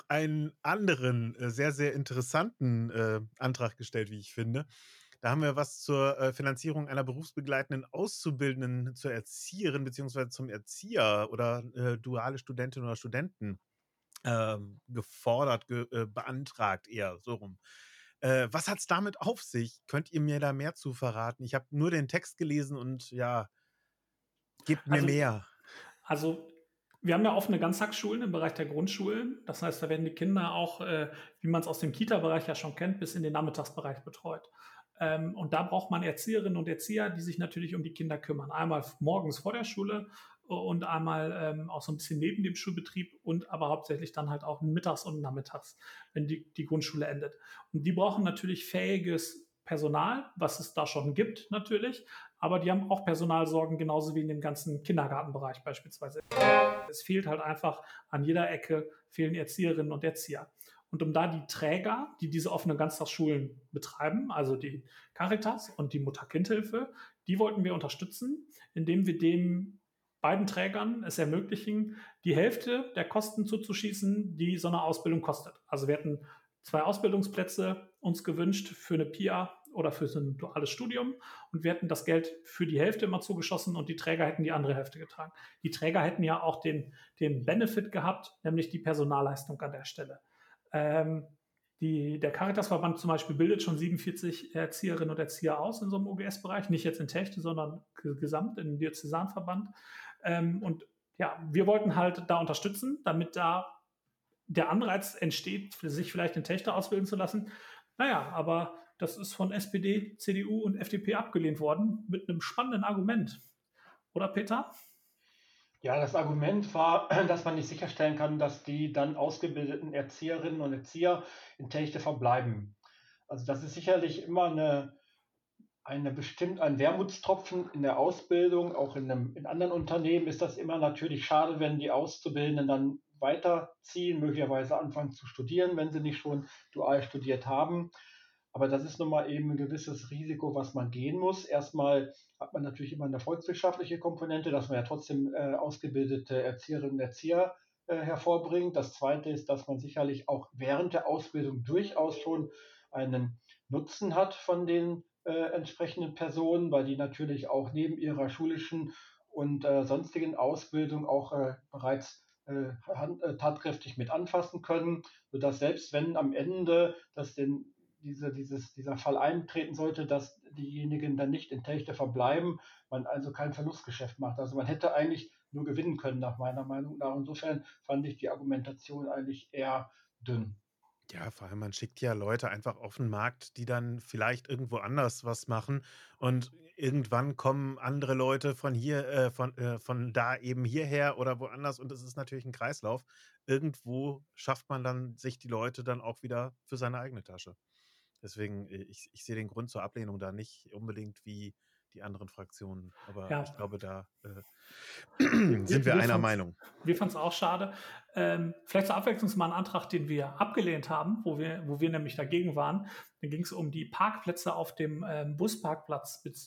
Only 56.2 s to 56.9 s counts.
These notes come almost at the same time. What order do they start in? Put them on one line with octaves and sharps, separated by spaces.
A#3 C4 G#3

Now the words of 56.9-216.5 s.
Es fehlt halt einfach an jeder Ecke fehlen Erzieherinnen und Erzieher. Und um da die Träger, die diese offenen Ganztagsschulen betreiben, also die Caritas und die Mutter-Kind-Hilfe, die wollten wir unterstützen, indem wir den beiden Trägern es ermöglichen, die Hälfte der Kosten zuzuschießen, die so eine Ausbildung kostet. Also wir hätten zwei Ausbildungsplätze uns gewünscht für eine PIA oder für so ein duales Studium und wir hätten das Geld für die Hälfte immer zugeschossen und die Träger hätten die andere Hälfte getragen. Die Träger hätten ja auch den, den Benefit gehabt, nämlich die Personalleistung an der Stelle. Ähm, die, der Caritasverband zum Beispiel bildet schon 47 Erzieherinnen und Erzieher aus in so einem OGS-Bereich, nicht jetzt in Techte, sondern gesamt in Diözesanverband. Ähm, und ja, wir wollten halt da unterstützen, damit da der Anreiz entsteht, sich vielleicht in Techte ausbilden zu lassen. Naja, aber das ist von SPD, CDU und FDP abgelehnt worden mit einem spannenden Argument. Oder Peter? Ja, das Argument war, dass man nicht sicherstellen kann, dass die dann ausgebildeten Erzieherinnen und Erzieher in Techte verbleiben. Also das ist sicherlich immer eine, eine bestimmt ein Wermutstropfen in der Ausbildung. Auch in, einem, in anderen Unternehmen ist das immer natürlich schade, wenn die Auszubildenden dann weiterziehen, möglicherweise anfangen zu studieren, wenn sie nicht schon dual studiert haben. Aber das ist nun mal eben ein gewisses Risiko, was man gehen muss. Erstmal hat man natürlich immer eine volkswirtschaftliche Komponente, dass man ja trotzdem äh, ausgebildete Erzieherinnen und Erzieher äh, hervorbringt. Das Zweite ist, dass man sicherlich auch während der Ausbildung durchaus schon einen Nutzen hat von den äh, entsprechenden Personen, weil die natürlich auch neben ihrer schulischen und äh, sonstigen Ausbildung auch äh, bereits äh, hand, äh, tatkräftig mit anfassen können, sodass selbst wenn am Ende das den diese, dieses, dieser Fall eintreten sollte, dass diejenigen dann nicht in Techte verbleiben, man also kein Verlustgeschäft macht. Also man hätte eigentlich nur gewinnen können, nach meiner Meinung nach. Insofern fand ich die Argumentation eigentlich eher dünn. Ja, vor allem man schickt ja Leute einfach auf den Markt, die dann vielleicht irgendwo anders was machen und irgendwann kommen andere Leute von hier, äh, von, äh, von da eben hierher oder woanders und es ist natürlich ein Kreislauf. Irgendwo schafft man dann sich die Leute dann auch wieder für seine eigene Tasche. Deswegen, äh, ich, ich sehe den Grund zur Ablehnung da nicht unbedingt wie die anderen Fraktionen. Aber ja. ich glaube, da äh, sind wir, wir einer Meinung. Wir fanden es auch schade. Ähm, vielleicht zur Abwechslung mal ein Antrag, den wir abgelehnt haben, wo wir, wo wir nämlich dagegen waren. Da ging es um die Parkplätze auf dem ähm, Busparkplatz.